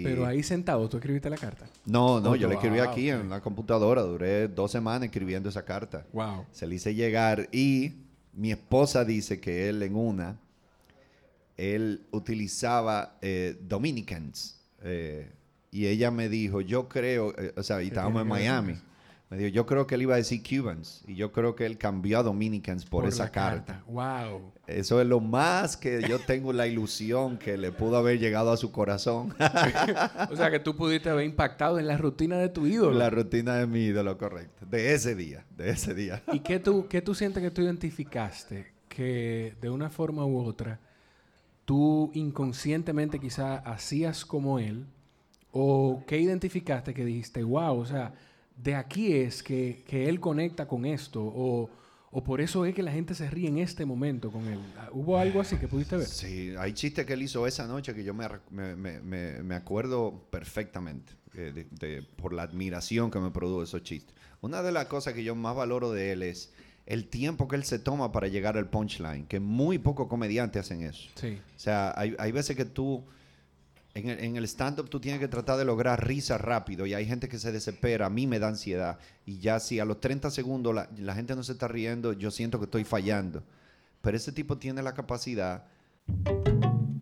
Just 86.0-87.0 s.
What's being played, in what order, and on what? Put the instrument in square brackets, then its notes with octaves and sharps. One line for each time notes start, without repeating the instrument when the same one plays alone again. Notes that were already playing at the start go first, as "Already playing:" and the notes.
[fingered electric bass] E2 G2
[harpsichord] G3 D4
[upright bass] A#2 E3 [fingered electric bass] C#3 G#3 A3 [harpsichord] G#4 E5
[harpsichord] F3 F#4